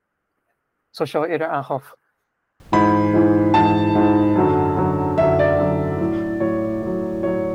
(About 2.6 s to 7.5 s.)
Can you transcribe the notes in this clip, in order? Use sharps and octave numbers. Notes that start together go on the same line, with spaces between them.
G#2 E3 B5
G#2 E3
G#2 E3 A5
G#2 E3
F#2 D3 F#3
F#2 D3 F#3
F#2 D3 F#3 E5
D5
F#2 D3 F#3
A2 F#3
A2 F#3 C#5
A2 F#3
A2 F#3 C#5